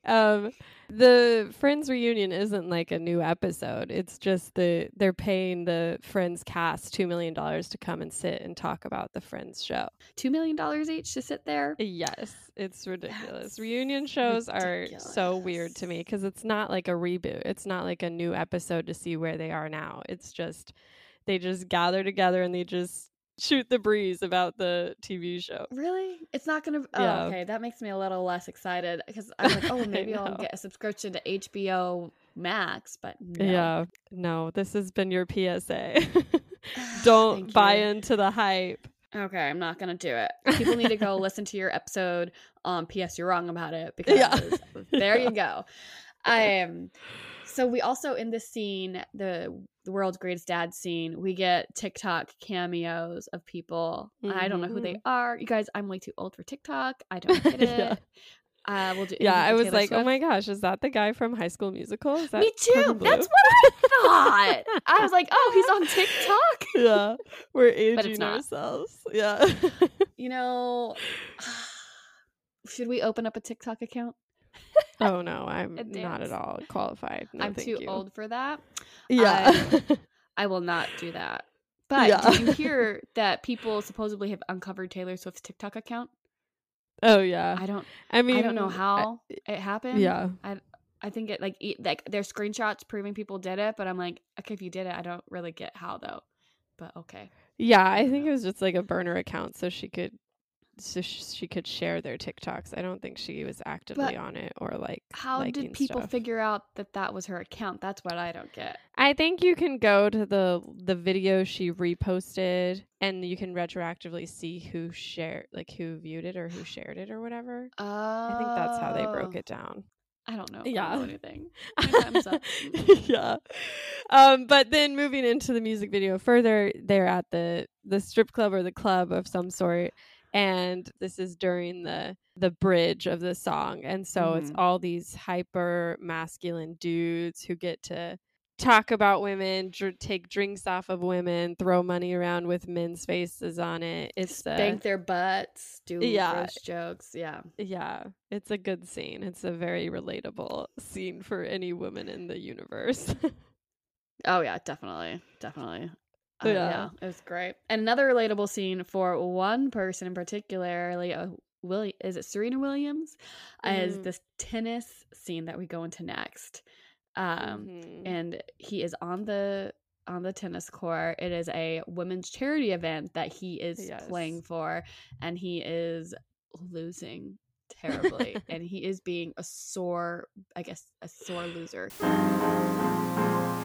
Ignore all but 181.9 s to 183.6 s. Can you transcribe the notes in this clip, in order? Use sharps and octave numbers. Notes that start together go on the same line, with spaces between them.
G2 F3 C4 D#4 G#4
G2 F3 C4 D#4 G#4
A#2 F3 G#3 C4
A#2 F3 G#3 C4